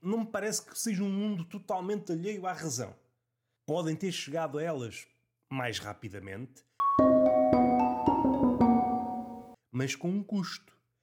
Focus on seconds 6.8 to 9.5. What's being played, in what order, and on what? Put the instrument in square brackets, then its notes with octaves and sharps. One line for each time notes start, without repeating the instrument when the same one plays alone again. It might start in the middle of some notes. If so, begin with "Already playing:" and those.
Already playing: [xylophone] C#6
[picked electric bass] C4 [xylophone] D#5
[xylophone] F#5
[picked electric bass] B3 [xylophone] F#5
[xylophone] A5
[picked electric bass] C#4 [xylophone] A#5
[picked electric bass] C4
[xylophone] C#5
[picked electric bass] B3
[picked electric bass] A#3 [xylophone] F#5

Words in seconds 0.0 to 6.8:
Não me parece que seja um mundo totalmente alheio à razão. Podem ter chegado a elas mais rapidamente,